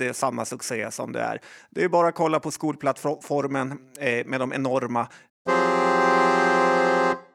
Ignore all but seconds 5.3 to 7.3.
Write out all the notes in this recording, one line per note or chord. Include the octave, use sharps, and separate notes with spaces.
F3 F#3 C4 G4 G#4 C5